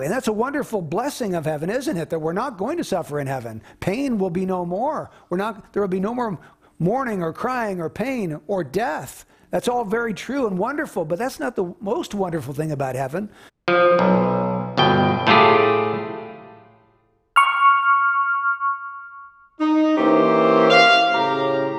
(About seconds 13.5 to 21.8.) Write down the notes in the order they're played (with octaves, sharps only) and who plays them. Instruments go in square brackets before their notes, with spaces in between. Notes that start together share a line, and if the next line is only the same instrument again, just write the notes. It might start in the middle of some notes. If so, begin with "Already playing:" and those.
[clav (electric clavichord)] F3
B1
G1 B2 G5
A2 A3 F4 G4 G#4
[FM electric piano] C#6 F6
[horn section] D#4
E3 A#3 C#4 G4 C5
F5
A2 C#3 G4 A#5